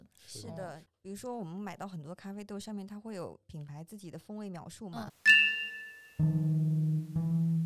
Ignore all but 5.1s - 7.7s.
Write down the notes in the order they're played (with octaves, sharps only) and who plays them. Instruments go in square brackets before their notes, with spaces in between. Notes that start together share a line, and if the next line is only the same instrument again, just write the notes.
[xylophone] A6 E7 F7
[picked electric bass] D#3 F3
E3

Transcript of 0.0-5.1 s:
哦是的，比如说我们买到很多咖啡豆上面，它会有品牌自己的风味描述嘛。